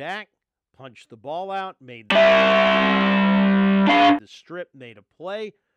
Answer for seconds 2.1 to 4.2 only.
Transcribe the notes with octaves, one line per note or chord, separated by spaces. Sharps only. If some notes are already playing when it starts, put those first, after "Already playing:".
G3 E5
D4 F5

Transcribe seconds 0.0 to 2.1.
back, punched the ball out, made